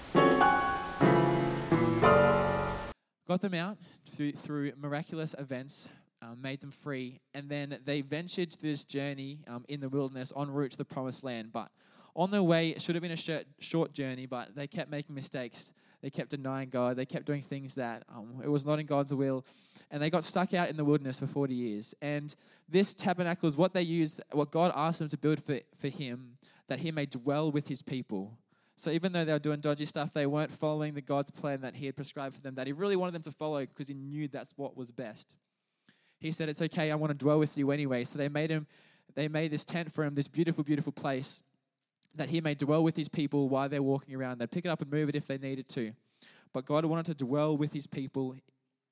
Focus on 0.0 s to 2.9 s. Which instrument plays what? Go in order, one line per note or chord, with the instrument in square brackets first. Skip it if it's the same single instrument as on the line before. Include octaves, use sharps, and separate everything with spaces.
[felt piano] F3 C4 C#4 F#4 A4 C#5
G5 G#5 C#6 F#6
C#3 E3 F3 A3
A#2 E3
F#1 A4 D5 C6 D#6 F6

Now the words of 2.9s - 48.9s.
got them out through, through miraculous events. Um, made them free, and then they ventured this journey um, in the wilderness en route to the promised land. But on their way, it should have been a short, short journey, but they kept making mistakes. They kept denying God. They kept doing things that um, it was not in God's will. And they got stuck out in the wilderness for 40 years. And this tabernacle is what they used, what God asked them to build for, for Him, that He may dwell with His people. So even though they were doing dodgy stuff, they weren't following the God's plan that He had prescribed for them, that He really wanted them to follow because He knew that's what was best. He said, It's okay, I want to dwell with you anyway. So they made him, they made this tent for him, this beautiful, beautiful place that he may dwell with his people while they're walking around. They'd pick it up and move it if they needed to. But God wanted to dwell with his people